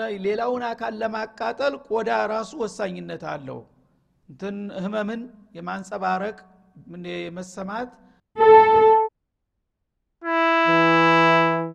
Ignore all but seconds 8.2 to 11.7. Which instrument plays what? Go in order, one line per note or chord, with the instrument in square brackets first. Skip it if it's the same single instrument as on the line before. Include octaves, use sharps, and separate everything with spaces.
[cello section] A4
[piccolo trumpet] E4
[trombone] E3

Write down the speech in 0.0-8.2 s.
ሌላውን አካል ለማቃጠል ቆዳ ራሱ ወሳኝነት አለው። እንትን ህመምን የማንጸባረቅ የመሰማት